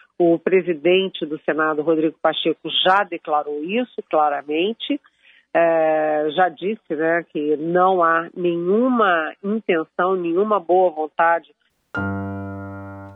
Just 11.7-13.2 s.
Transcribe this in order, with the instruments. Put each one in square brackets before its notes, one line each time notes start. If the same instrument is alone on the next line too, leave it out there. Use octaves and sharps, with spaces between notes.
[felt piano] G2 F6